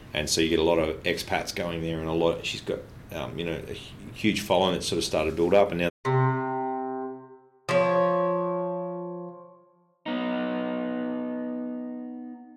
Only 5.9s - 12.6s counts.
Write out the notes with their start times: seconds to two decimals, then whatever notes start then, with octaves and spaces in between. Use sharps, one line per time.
6.05 C3
7.69 F3 C#5
10.06 B3 D#4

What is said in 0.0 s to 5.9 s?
And so you get a lot of expats going there, and a lot. She's got, um, you know, a huge following that sort of started to build up, and now